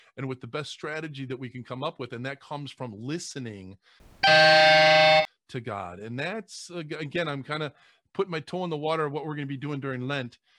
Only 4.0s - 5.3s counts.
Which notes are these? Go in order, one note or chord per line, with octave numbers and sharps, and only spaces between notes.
D#5 G5